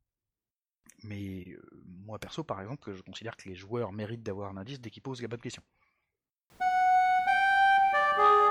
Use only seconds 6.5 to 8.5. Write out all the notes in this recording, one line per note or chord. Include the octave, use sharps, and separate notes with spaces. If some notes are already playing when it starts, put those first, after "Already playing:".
F#5
G5
D5
G#4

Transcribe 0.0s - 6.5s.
Mais moi perso, par exemple, je considère que les joueurs méritent d'avoir un indice dès qu'ils posent la bonne question.